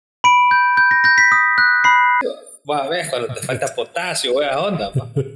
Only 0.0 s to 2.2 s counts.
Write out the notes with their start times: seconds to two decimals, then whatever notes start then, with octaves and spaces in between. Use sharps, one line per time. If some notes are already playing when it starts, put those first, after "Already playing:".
0.24 B5 D7
0.51 G6
0.77 G6
0.91 A#6
1.04 G6 A#6
1.18 B6
1.32 D#6
1.58 F#6
1.84 B5 C7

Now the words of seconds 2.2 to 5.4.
va. Vos a ver, cuando te falta potasio, wea onda. pa.